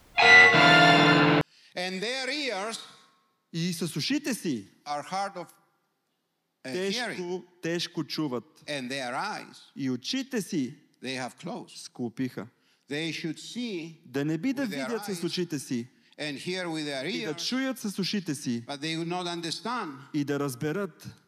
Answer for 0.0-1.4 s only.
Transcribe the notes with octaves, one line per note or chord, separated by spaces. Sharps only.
A#4 F5 F#5 G#5 B6
D3 E3 F5 F6 A6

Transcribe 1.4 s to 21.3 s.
And their ears И с ушите си are hard of uh, hearing, тежко, тежко чуват. and their eyes И очите си they have closed. склопиха. They should see Да не би да With their видят с eyes. очите си and hear with their и да ears, чуят с ушите си but they would not understand и да разберат